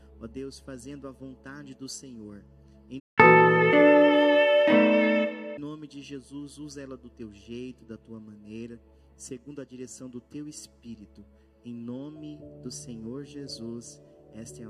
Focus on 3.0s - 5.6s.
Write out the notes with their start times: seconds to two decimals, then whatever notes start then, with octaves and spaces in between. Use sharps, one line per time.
3.20 A#2 E3 F#4 A4 B4 D#6
3.73 D4 D5
4.67 A3 B3 D#4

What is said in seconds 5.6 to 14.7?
nome de Jesus, usa ela do teu jeito, da tua maneira, segundo a direção do teu espírito. Em nome do Senhor Jesus, esta é a